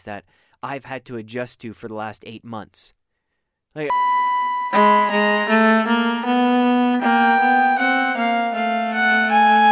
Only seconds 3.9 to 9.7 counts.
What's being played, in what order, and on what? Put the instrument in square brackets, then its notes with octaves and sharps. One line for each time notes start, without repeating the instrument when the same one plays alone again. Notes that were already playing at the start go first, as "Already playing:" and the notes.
Already playing: [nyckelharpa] B5
[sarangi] G#3 [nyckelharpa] B5
[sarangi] G#3 [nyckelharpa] A#5
[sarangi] A3
A#3
B3
[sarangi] A#3 [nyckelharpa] G5
[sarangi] B3
[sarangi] C4 [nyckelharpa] F#5
[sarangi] A#3 [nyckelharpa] F5
[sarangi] A3 [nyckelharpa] F5
[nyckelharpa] F#5
G#5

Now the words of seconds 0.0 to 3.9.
that I've had to adjust to for the last eight months. Like,